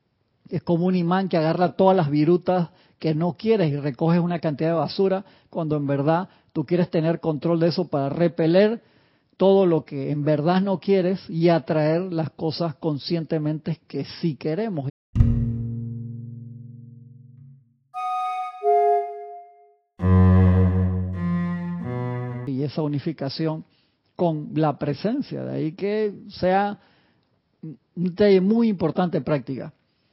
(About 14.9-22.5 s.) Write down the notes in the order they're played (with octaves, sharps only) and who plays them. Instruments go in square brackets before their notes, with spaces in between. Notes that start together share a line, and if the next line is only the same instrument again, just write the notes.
[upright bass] A#2 C#3
[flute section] F#5 D#6
G#4 F5
[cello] F#2
F3
B2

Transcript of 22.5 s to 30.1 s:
y esa unificación con la presencia. De ahí que sea un detalle muy importante en práctica.